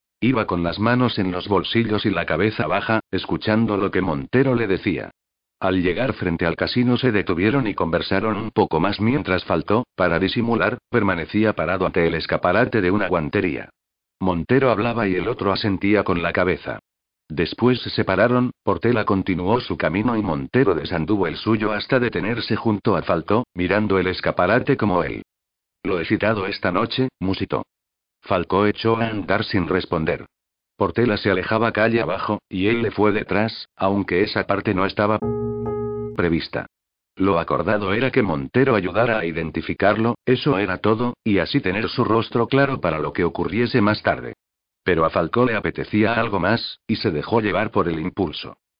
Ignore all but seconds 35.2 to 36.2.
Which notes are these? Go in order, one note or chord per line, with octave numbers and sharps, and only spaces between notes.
C2 A#2 A#3 G#4
G#4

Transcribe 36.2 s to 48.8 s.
prevista. Lo acordado era que Montero ayudara a identificarlo, eso era todo, y así tener su rostro claro para lo que ocurriese más tarde. Pero a Falcó le apetecía algo más, y se dejó llevar por el impulso.